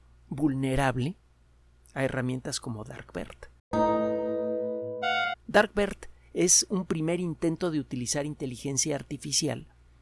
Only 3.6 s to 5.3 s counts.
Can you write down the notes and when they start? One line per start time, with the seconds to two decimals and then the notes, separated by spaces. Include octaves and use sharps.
3.73 A2 D#4 B4
5.02 F5 F#5